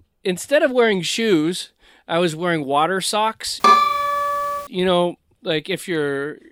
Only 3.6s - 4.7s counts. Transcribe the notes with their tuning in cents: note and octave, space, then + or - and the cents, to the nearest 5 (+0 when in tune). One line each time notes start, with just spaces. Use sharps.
D5 -35 D6 +0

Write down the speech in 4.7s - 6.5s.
You know, like if you're